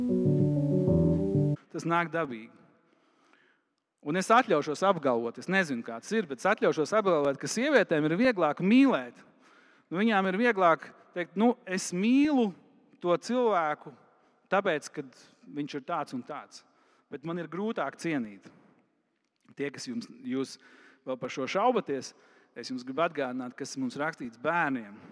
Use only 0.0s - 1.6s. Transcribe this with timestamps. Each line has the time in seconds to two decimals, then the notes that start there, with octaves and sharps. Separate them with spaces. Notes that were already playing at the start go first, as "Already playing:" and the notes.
Already playing: B3
0.09 F#3
0.25 D3
0.40 D3
0.56 C#4
0.71 F#3
0.87 E2
1.03 D4
1.18 G3
1.34 D3